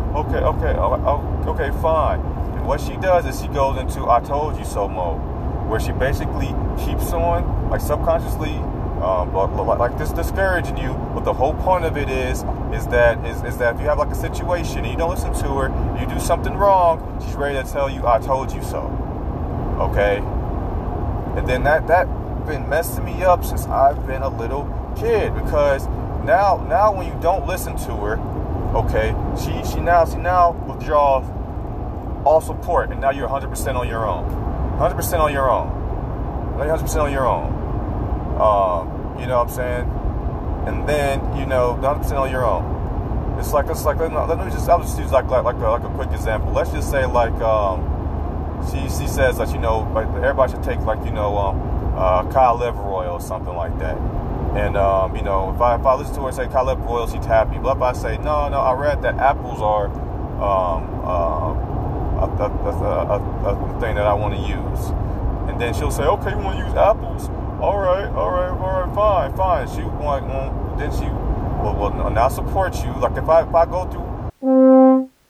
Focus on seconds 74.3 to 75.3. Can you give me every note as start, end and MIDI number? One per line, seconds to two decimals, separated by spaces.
74.44 74.97 60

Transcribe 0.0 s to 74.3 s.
Okay, okay, oh, okay, fine. What she does is she goes into I told you so mode, where she basically keeps on like subconsciously um, but like this discouraging you. But the whole point of it is, is that is, is that if you have like a situation and you don't listen to her, you do something wrong, she's ready to tell you, "I told you so." Okay, and then that that been messing me up since I've been a little kid because now now when you don't listen to her, okay, she she now she now withdraws all support, and now you're 100% on your own, 100% on your own, 100% on your own. Um, you know what I'm saying? And then, you know, 100% on your own. It's like, it's like, let me just, I'll just use like, like, like, a, like a quick example. Let's just say like, um, she, she says that, you know, like everybody should take like, you know, um, uh, liver oil or something like that. And, um, you know, if I, if I listen to her and say cod liver oil, she's happy. But if I say, no, no, I read that apples are, um, uh, a, a, a, thing that I want to use. And then she'll say, okay, you want to use apples? all right, all right, all right, fine, fine. She like, then she, will, well, now support you. Like if I if I go through